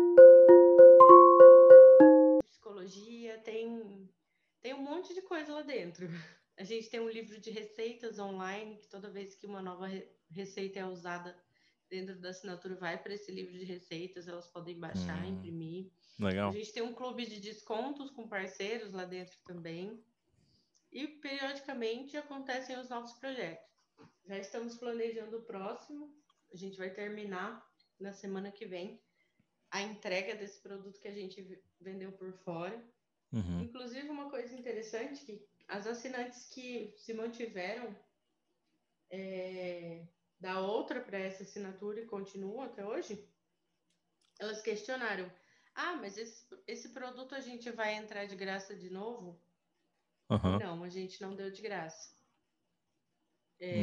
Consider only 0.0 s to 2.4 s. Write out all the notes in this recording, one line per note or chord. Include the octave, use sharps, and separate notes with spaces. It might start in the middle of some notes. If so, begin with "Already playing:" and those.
Already playing: F4
C5
F4
C5
C6
F4 C#6
C5
C5
D#4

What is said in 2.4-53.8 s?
psicologia, tem, tem um monte de coisa lá dentro. A gente tem um livro de receitas online, que toda vez que uma nova receita é usada dentro da assinatura, vai para esse livro de receitas, elas podem baixar, hum, imprimir. Legal. A gente tem um clube de descontos com parceiros lá dentro também. e periodicamente acontecem os novos projetos. Já estamos planejando o próximo, a gente vai terminar na semana que vem a entrega desse produto que a gente vendeu por fora. Uhum. Inclusive, uma coisa interessante que as assinantes que se mantiveram é, da outra para essa assinatura e continuam até hoje, elas questionaram: ah, mas esse, esse produto a gente vai entrar de graça de novo? Uhum. Não, a gente não deu de graça. É,